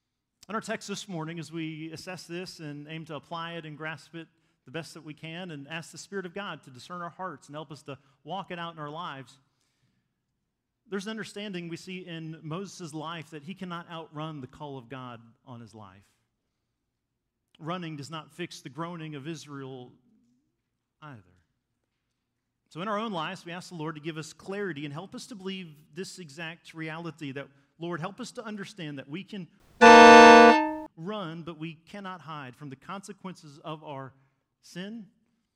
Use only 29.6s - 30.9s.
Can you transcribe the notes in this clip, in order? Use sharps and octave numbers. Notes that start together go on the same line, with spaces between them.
A#3 D#4 B4 A5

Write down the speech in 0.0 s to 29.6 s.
In our text this morning, as we assess this and aim to apply it and grasp it the best that we can, and ask the Spirit of God to discern our hearts and help us to walk it out in our lives, there's an understanding we see in Moses' life that he cannot outrun the call of God on his life. Running does not fix the groaning of Israel either. So, in our own lives, we ask the Lord to give us clarity and help us to believe this exact reality that, Lord, help us to understand that we can